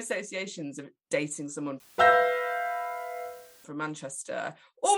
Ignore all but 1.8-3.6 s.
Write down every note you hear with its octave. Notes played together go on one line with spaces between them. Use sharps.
B4 E5 F5 E6 G6 A#6